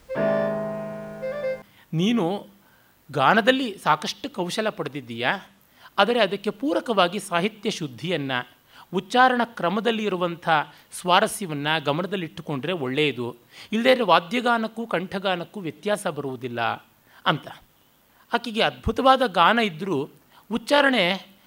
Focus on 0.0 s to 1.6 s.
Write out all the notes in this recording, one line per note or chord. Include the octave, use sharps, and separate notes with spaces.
C5
C3 D#3 G#3 D5
C5
D5
C5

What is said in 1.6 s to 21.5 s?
ನೀನು ಗಾನದಲ್ಲಿ ಸಾಕಷ್ಟು ಕೌಶಲ ಪಡೆದಿದ್ದೀಯಾ? ಆದರೆ ಅದಕ್ಕೆ ಪೂರಕವಾಗಿ ಸಾಹಿತ್ಯ ಶುದ್ಧಿಯನ್ನು, ಉಚ್ಚಾರಣ ಕ್ರಮದಲ್ಲಿ ಇರುವಂಥ ಸ್ವಾರಸ್ಯವನ್ನು ಗಮನದಲ್ಲಿಟ್ಟುಕೊಂಡ್ರೆ ಒಳ್ಳೆಯದು. ಇಲ್ಲದೇ ವಾದ್ಯಗಾನಕ್ಕೂ ಕಂಠಗಾನಕ್ಕೂ ವ್ಯತ್ಯಾಸ ಬರುವುದಿಲ್ಲ ಅಂತ. ಆಕೆಗೆ ಅದ್ಭುತವಾದ ಗಾನ ಇದ್ದರೂ ಉಚ್ಚಾರಣೆ